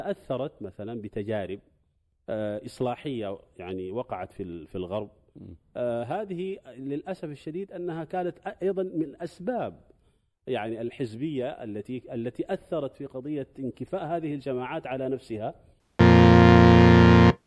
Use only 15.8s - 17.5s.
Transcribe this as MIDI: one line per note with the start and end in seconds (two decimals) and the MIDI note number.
16.00 17.30 41
16.00 17.30 46